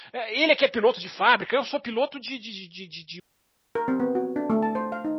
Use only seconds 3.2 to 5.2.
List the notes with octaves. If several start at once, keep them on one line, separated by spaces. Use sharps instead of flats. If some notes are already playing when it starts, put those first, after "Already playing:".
A#4
C4
B3
F#4
D4
A3
A5
C5
F5
D#4